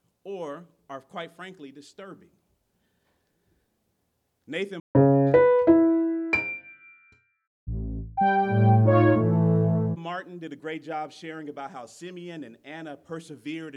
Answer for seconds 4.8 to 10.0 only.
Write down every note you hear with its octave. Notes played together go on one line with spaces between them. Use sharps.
C#3
B4
E4
D7
A1
G3 G5
A2
D#4 F4 C#5
A2 E3 A3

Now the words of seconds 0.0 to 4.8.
or are, quite frankly, disturbing? Nathan